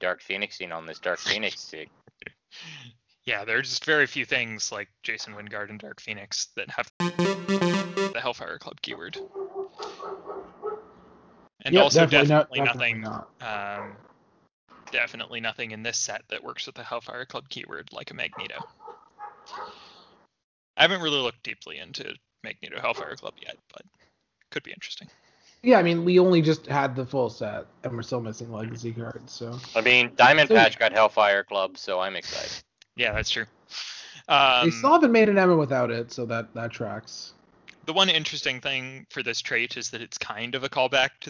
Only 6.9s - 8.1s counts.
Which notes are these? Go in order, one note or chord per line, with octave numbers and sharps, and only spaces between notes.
F3
F3
G3
G3
F3
G3
G3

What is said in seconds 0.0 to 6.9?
Dark Phoenixing on this Dark Phoenix stick. Yeah, there are just very few things like Jason Wyngarde and Dark Phoenix that have